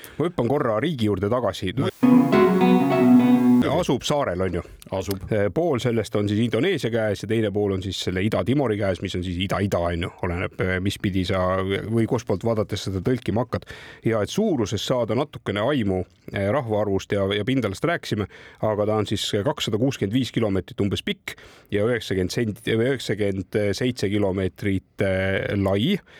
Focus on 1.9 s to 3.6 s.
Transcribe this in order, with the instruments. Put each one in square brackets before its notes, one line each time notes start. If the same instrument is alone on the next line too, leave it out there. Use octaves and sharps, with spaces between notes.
[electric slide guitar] C#3 [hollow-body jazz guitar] B3
[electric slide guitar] E3
C#3
[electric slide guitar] G#3 [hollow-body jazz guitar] F#4 E5
[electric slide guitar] F#3
[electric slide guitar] F#3 [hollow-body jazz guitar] B3
[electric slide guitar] C#3
[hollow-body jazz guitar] F#4 E5
[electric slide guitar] B2
[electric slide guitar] B2 [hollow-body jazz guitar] B3
[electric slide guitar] C#3
B2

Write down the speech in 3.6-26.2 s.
asub saarel on ju? asub. pool sellest on siis Indoneesia käes ja teine pool on siis selle Ida-Timori käes, mis on siis ida-ida on ju, oleneb, mis pidi sa või kustpoolt vaadates seda tõlkima hakkad. ja et suurusest saada natukene aimu rahvaarvust ja, ja pindalast rääkisime, aga ta on siis kakssada kuuskümmend viis kilomeetrit umbes pikk ja üheksakümmend sent- üheksakümmend seitse kilomeetrit äh, lai.